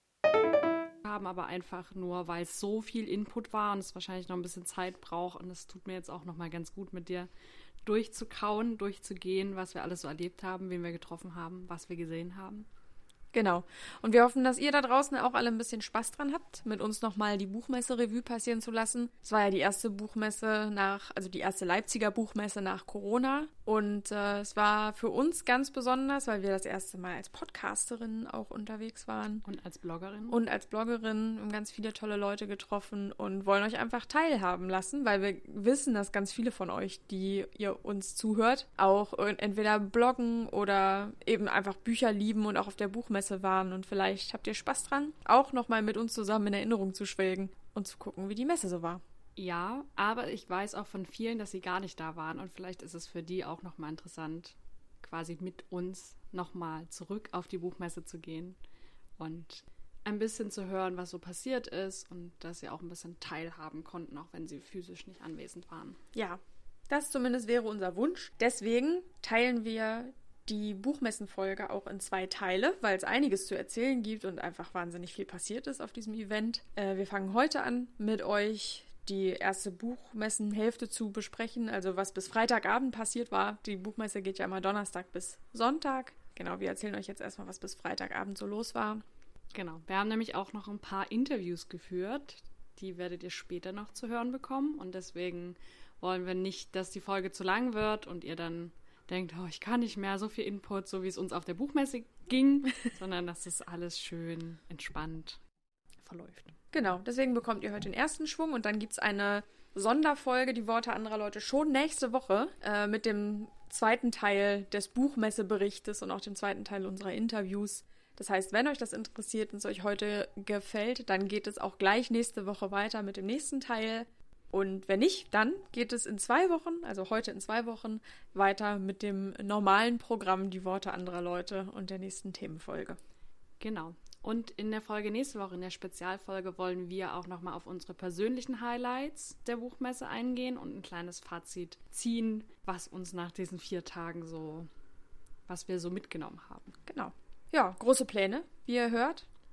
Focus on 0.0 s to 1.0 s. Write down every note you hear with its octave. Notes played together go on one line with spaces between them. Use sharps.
D#5
A4
E4
D5
E4